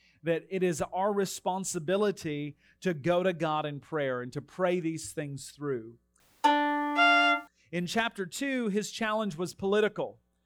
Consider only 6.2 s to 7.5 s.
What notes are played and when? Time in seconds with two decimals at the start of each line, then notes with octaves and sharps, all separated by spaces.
6.44 D4
6.97 F5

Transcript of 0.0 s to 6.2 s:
that it is our responsibility to go to God in prayer and to pray these things through.